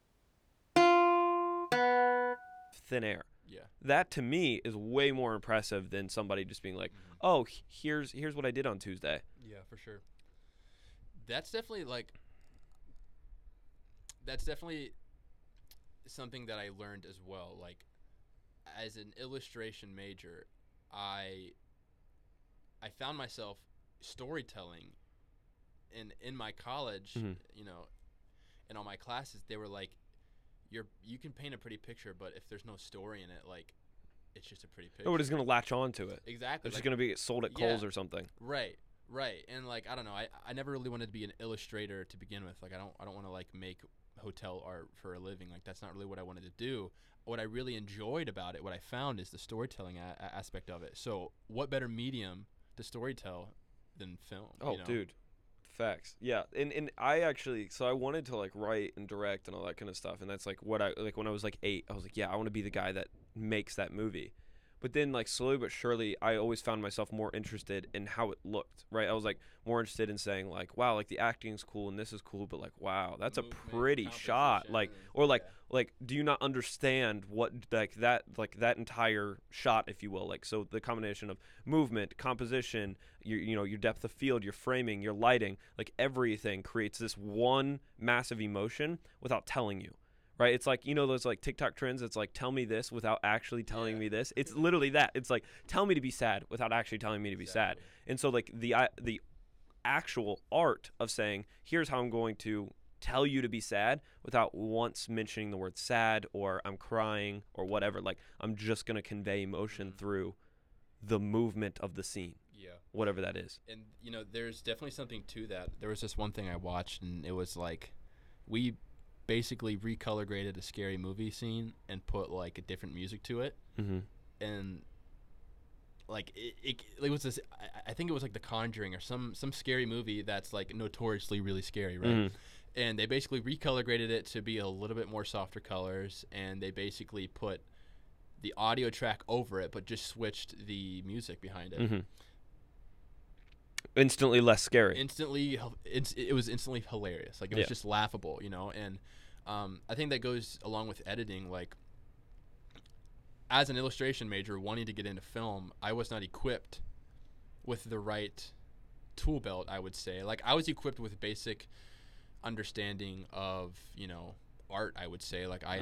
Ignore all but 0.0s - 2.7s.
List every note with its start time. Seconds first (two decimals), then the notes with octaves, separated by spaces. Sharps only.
0.76 F4
1.72 B3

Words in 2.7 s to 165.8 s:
thin air Yeah. that to me is way more impressive than somebody just being like Mhm. oh here's here's what I did on Tuesday Yeah, for sure. That's definitely like that's definitely something that I learned as well. Like as an illustration major, I I found myself storytelling in in my college, Mhm. you know, in all my classes, they were like you're you can paint a pretty picture, but if there's no story in it, like it's just a pretty picture. nobody's gonna latch on to it exactly. it's just gonna be sold at Kohl's Yeah. or something Right, right, and like I don't know, I, I never really wanted to be an illustrator to begin with. Like I don't I don't want to like make hotel art for a living. Like that's not really what I wanted to do. What I really enjoyed about it, what I found is the storytelling a- aspect of it. So what better medium to storytell than film? oh you know? dude facts. Yeah and and I actually so I wanted to like write and direct and all that kind of stuff and that's like what I like when I was like eight I was like yeah I want to be the guy that makes that movie but then like slowly but surely i always found myself more interested in how it looked right? I was like more interested in saying like wow like the acting's cool and this is cool but like wow that's a pretty shot like or like yeah. like do you not understand what like that like that entire shot if you will? Like so the combination of movement composition your you know your depth of field your framing your lighting like everything creates this one massive emotion without telling you right? It's like you know those like tiktok trends? It's like tell me this without actually telling Yeah. me this. It's literally that. It's like tell me to be sad without actually telling me to be sad. And so like the I the actual art of saying here's how i'm going to tell you to be sad without once mentioning the word sad or i'm crying or whatever like i'm just going to convey emotion Mhm. through the movement of the scene Yeah. whatever that is. And you know there's definitely something to that. There was this one thing i watched and it was like we basically recolor graded a scary movie scene and put like a different music to it mm-hmm. and like it, it, it was this I, I think it was like the conjuring or some some scary movie that's like notoriously really scary right Mhm. and they basically recolor graded it to be a little bit more softer colors and they basically put the audio track over it but just switched the music behind it Mm-hmm. Instantly less scary. instantly it was instantly hilarious like it was Yeah. just laughable you know and um, i think that goes along with editing like as an illustration major wanting to get into film i was not equipped with the right tool belt i would say like i was equipped with basic understanding of you know art i would say like i Mhm.